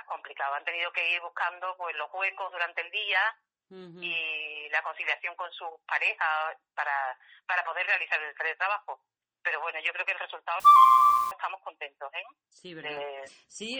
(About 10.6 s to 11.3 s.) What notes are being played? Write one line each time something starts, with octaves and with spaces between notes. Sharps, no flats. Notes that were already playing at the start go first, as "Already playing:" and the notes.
D6
C6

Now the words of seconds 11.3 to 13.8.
estamos contentos, ¿eh? Sí, ¿verdad? sí,